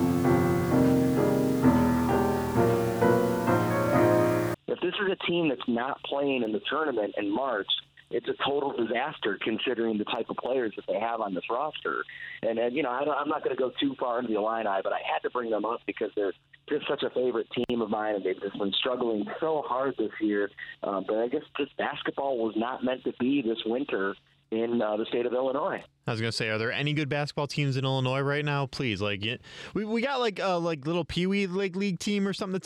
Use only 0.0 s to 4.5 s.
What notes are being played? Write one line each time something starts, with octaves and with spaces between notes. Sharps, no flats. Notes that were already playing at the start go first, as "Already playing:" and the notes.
Already playing: G1 F2 C3 F3 A4
G1 F2 C3 F3 G4
F2 C3 D#3 G3 A#3
F2 C3 D#3 G3 A#3 G#4
E1 E2 B2 G#3
E1 E2 B2 G#3 G4
B1 A#2 F#3 A#3
B1 A#2 F#3 A#3 B4
A#1 G#2 F3 C5
C#5
D5
A#1 G#2 F3 D#5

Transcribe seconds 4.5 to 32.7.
If this is a team that's not playing in the tournament in March it's a total disaster considering the type of players that they have on this roster. And, and you know, I I'm not going to go too far into the Illini, but I had to bring them up because they're just such a favorite team of mine, and they've just been struggling so hard this year. Uh, but I guess just basketball was not meant to be this winter in uh, the state of Illinois. I was gonna say, are there any good basketball teams in Illinois right now? Please, like, it, we we got like a like little Pee Wee League league team or something that's